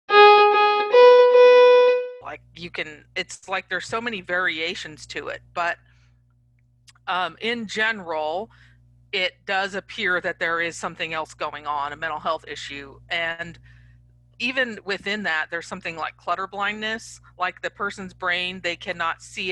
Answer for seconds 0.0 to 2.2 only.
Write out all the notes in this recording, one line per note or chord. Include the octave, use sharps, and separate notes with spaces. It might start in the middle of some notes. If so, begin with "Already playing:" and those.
G#4
G#4
B4
B4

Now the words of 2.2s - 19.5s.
Like you can, it's like there's so many variations to it, but um, in general, it does appear that there is something else going on, a mental health issue, and even within that there's something like clutter blindness like the person's brain they cannot see